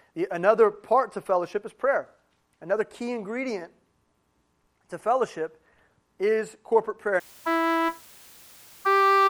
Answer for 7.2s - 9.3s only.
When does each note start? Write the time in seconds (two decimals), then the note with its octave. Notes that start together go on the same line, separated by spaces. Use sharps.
7.46 E4
8.85 G4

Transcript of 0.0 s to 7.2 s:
The, another part to fellowship is prayer. Another key ingredient to fellowship is corporate prayer.